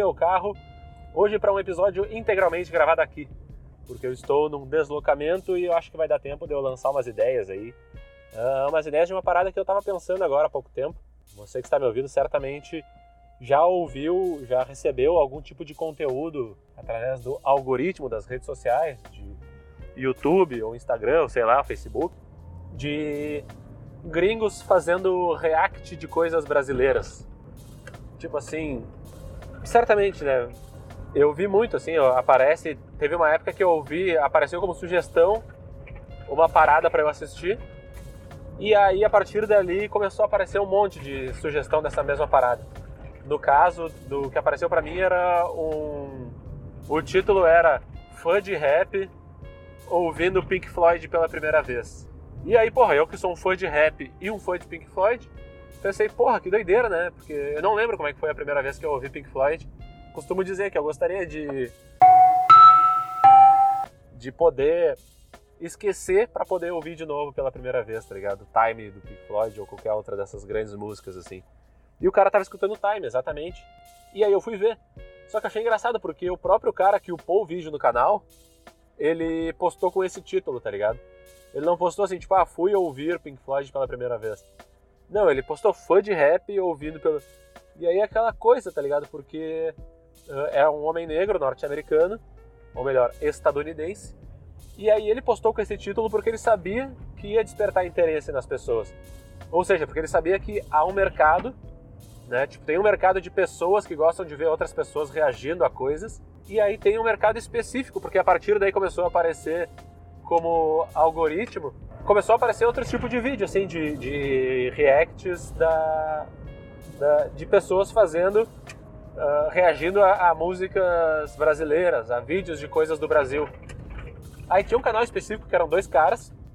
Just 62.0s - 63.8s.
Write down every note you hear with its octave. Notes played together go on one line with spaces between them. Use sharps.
F#5
E6
G5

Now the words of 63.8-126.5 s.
de poder esquecer para poder ouvir de novo pela primeira vez, tá ligado? Time do Pink Floyd ou qualquer outra dessas grandes músicas assim. E o cara tava escutando Time, exatamente. E aí eu fui ver. Só que achei engraçado porque o próprio cara que upou o vídeo no canal, ele postou com esse título, tá ligado? Ele não postou assim, tipo, ah, fui ouvir Pink Floyd pela primeira vez. Não, ele postou fã de rap ouvindo pelo. E aí aquela coisa, tá ligado? Porque uh, é um homem negro norte-americano, ou melhor, estadunidense. E aí ele postou com esse título porque ele sabia que ia despertar interesse nas pessoas. Ou seja, porque ele sabia que há um mercado, né? Tipo, tem um mercado de pessoas que gostam de ver outras pessoas reagindo a coisas. E aí tem um mercado específico, porque a partir daí começou a aparecer como algoritmo, começou a aparecer outro tipo de vídeo, assim, de, de reacts da, da, de pessoas fazendo, uh, reagindo a, a, músicas brasileiras, a vídeos de coisas do Brasil. Aí tinha um canal específico que eram dois caras,